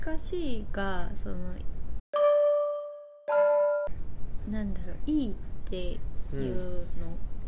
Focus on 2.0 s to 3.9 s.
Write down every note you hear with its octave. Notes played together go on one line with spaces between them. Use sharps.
D5 D6
D5 A5 B5 F6